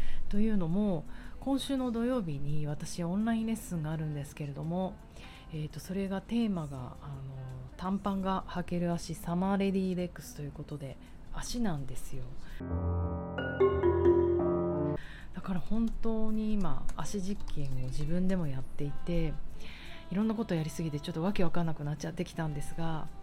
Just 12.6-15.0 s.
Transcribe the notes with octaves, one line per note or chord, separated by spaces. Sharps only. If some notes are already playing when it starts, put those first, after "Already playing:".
Already playing: F2 C3
F1
F1
C3 C5
G4
F1
F4
F1 F4
F2
D3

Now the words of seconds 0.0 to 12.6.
というのも今週の土曜日に私オンラインレッスンがあるんですけれども、えー、とそれがテーマがあの短パンが履ける足サマーレディーレックスということで足なんですよ。